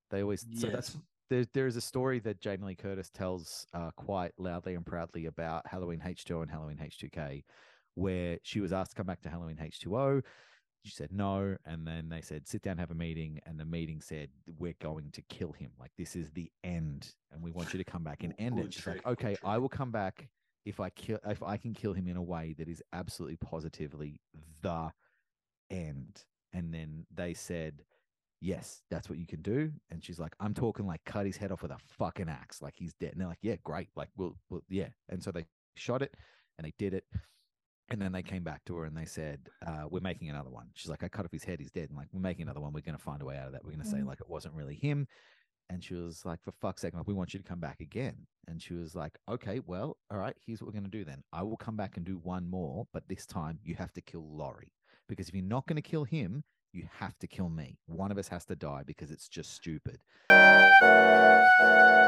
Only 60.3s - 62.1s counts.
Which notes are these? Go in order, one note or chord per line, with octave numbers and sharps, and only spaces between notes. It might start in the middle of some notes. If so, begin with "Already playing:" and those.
Already playing: F#2 D#3 G3 G5
F#2 E3 A3 F#5
F#2 E3 A3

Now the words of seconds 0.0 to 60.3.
They always so that's there. There is a story that Jamie Lee Curtis tells uh, quite loudly and proudly about Halloween H2O and Halloween H2K, where she was asked to come back to Halloween H2O. She said no, and then they said sit down, have a meeting, and the meeting said we're going to kill him. Like this is the end, and we want you to come back and end Good it. She's trick, like, good okay, I will come back if I kill if I can kill him in a way that is absolutely positively the end. And then they said, Yes, that's what you can do. And she's like, I'm talking like cut his head off with a fucking axe, like he's dead. And they're like, Yeah, great. Like, we'll, we'll yeah. And so they shot it and they did it. And then they came back to her and they said, uh, We're making another one. She's like, I cut off his head, he's dead. And like, we're making another one. We're going to find a way out of that. We're going to say, Mm. like, it wasn't really him. And she was like, For fuck's sake, like, we want you to come back again. And she was like, Okay, well, all right, here's what we're going to do then. I will come back and do one more, but this time you have to kill Laurie. Because if you're not going to kill him, you have to kill me. One of us has to die because it's just stupid.